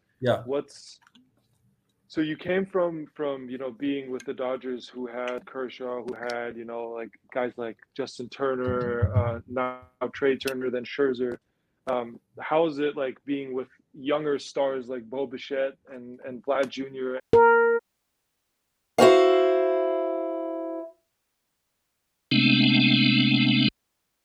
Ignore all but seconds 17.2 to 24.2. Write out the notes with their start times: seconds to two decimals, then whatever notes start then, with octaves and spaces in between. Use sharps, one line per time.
17.33 A#4
18.98 E4 F#4 C5 F5
22.32 C3 G#3 A3 B3 C4 D4